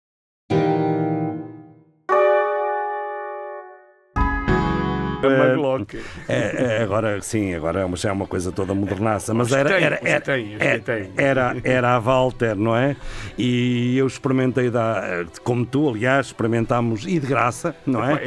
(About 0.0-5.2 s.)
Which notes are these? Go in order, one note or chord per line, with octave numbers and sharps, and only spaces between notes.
A#2 D#3 E3 F4 G4
F#4 G#4 D5
C#4 E4 G#4 B5
C#2 E3 F#3 F#4